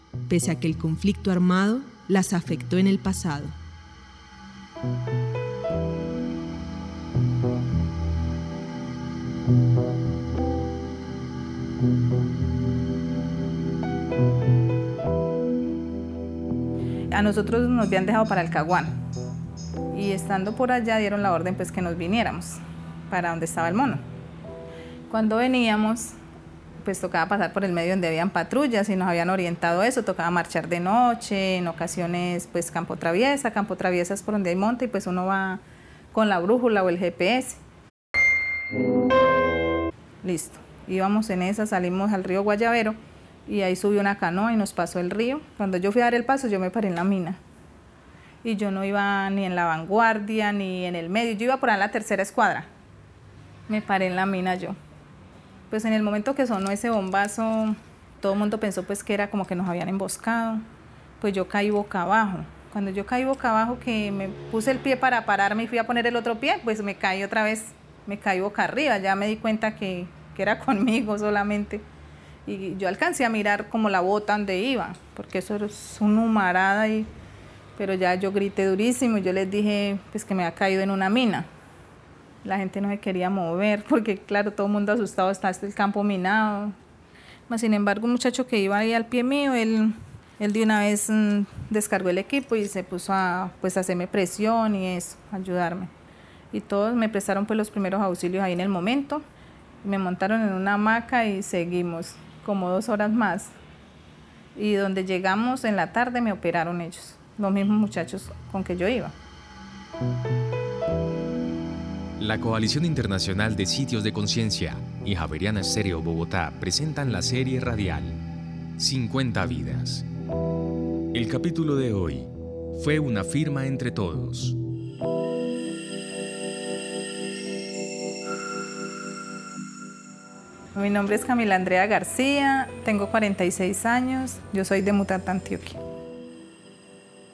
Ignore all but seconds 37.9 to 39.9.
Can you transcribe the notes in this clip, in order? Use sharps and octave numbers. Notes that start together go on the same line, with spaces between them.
C7
G#2 C3 B3
E2 C5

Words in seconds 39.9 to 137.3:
Listo. Íbamos en esa, salimos al río Guayavero y ahí subió una canoa y nos pasó el río. Cuando yo fui a dar el paso, yo me paré en la mina. Y yo no iba ni en la vanguardia ni en el medio, yo iba por ahí en la tercera escuadra. Me paré en la mina yo pues en el momento que sonó ese bombazo, todo el mundo pensó pues que era como que nos habían emboscado, pues yo caí boca abajo. Cuando yo caí boca abajo, que me puse el pie para pararme y fui a poner el otro pie, pues me caí otra vez, me caí boca arriba, ya me di cuenta que, que era conmigo solamente. Y yo alcancé a mirar como la bota donde iba, porque eso es una humarada, y, pero ya yo grité durísimo yo les dije pues que me había caído en una mina la gente no se quería mover porque claro, todo el mundo asustado, está hasta el campo minado. sin embargo, un muchacho que iba ahí al pie mío, él, él de una vez mm, descargó el equipo y se puso a pues, hacerme presión y eso, ayudarme. Y todos me prestaron pues los primeros auxilios ahí en el momento. Me montaron en una hamaca y seguimos como dos horas más. Y donde llegamos en la tarde me operaron ellos, los mismos muchachos con que yo iba. La Coalición Internacional de Sitios de Conciencia y Javeriana Estéreo Bogotá presentan la serie radial 50 vidas. El capítulo de hoy fue una firma entre todos. Mi nombre es Camila Andrea García, tengo 46 años, yo soy de Mutata, Antioquia.